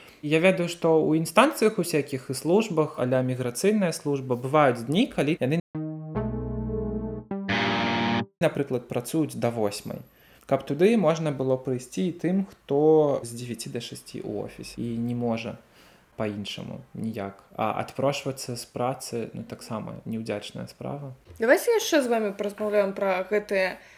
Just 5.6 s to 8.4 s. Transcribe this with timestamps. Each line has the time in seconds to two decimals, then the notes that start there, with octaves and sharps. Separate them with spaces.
5.75 D#3
6.15 B1 G#3 A3
7.31 G3
7.49 G2 A#2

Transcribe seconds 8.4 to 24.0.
напрыклад, працуюць да восьмай. Каб туды можна было прыйсці тым, хто з 9 да 6 у офіс і не можа по-іншаму ніяк. А адпрошвацца з працы ну, таксама неўдзячная справа. Давайте яшчэ з вами празмаўляем пра гэтыя